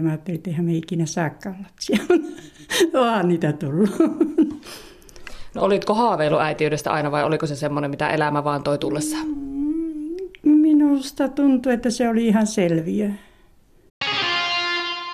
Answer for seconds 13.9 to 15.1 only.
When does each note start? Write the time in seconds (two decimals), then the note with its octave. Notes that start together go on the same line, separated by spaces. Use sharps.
14.02 C#4
14.07 G#4
14.12 C#4
14.17 G4
14.23 F4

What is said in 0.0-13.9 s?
mä ajattelin, että eihän me ikinä saakaan lapsia. Onhan niitä tullut. No olitko haaveilu äitiydestä aina vai oliko se semmoinen, mitä elämä vaan toi tullessa? Minusta tuntui, että se oli ihan selviö.